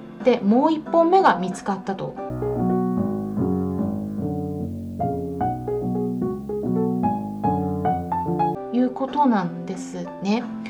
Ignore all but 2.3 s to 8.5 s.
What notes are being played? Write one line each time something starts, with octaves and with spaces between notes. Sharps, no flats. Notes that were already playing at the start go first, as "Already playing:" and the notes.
Already playing: B1
G#4
B2 F#3
F#4
G#1
F#2 C#3 F#3
G#1
F#2 D3
F#1
F2 C#3 F5
B1 F#5
G#4
B2 F#3
G#4
C#2 F#4
G#4
B2 F#3
A4
G#1 G#5
F#2 D3 G#5
F2 F#5
A5
D3 F3
G#5